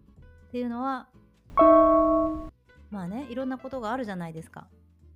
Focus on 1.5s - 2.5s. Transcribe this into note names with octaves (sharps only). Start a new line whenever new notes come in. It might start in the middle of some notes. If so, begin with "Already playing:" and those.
D#4 E5 C#6